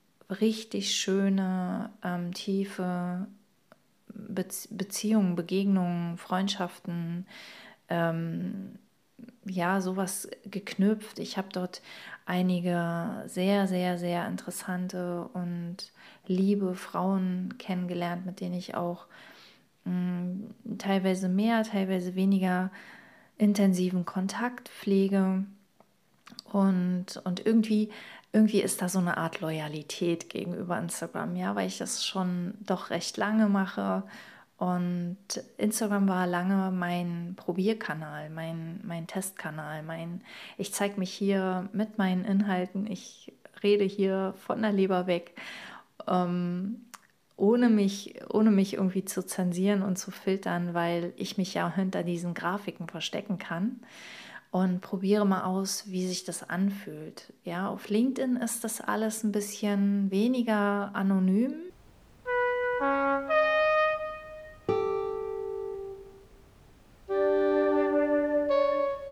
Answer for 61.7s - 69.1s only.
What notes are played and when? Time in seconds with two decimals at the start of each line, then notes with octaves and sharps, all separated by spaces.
62.28 B4
62.80 C#4
63.29 D#5
64.69 G4 A4
67.10 D4 G4 D5
68.50 C#5